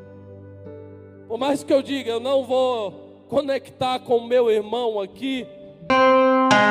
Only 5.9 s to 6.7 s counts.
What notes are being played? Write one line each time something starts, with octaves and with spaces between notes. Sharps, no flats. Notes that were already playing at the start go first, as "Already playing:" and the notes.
Already playing: C4
G#3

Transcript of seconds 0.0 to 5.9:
Por mais que eu diga, eu não vou conectar com o meu irmão aqui,